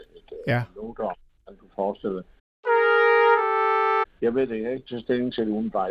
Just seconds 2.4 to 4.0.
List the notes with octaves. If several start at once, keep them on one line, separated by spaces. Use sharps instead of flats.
G#4 A#4
G4 A4